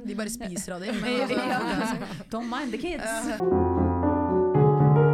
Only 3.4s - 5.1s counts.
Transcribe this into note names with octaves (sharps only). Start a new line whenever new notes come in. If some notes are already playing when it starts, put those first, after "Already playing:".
Already playing: F3 F#4
F2
F2
D4
F#3
D3 G#4
D3
A#4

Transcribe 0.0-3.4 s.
De bare spiser av dem. Ja. Don't mind the kids.